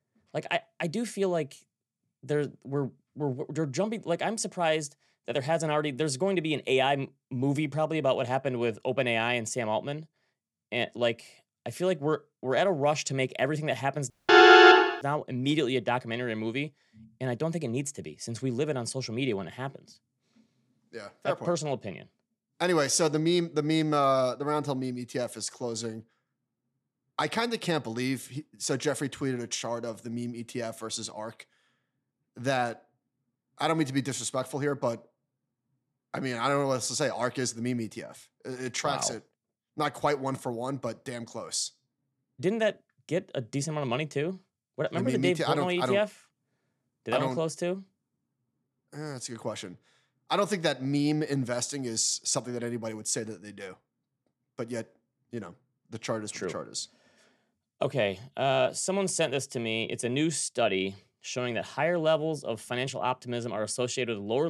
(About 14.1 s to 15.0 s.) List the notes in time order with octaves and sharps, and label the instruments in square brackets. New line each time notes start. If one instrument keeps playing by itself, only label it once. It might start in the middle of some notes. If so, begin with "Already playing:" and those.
[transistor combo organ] F4 F#4 G#4 A4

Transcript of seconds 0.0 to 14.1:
Like I, I do feel like there we're we're we're jumping. Like I'm surprised that there hasn't already. There's going to be an AI movie probably about what happened with OpenAI and Sam Altman, and like I feel like we're we're at a rush to make everything that happens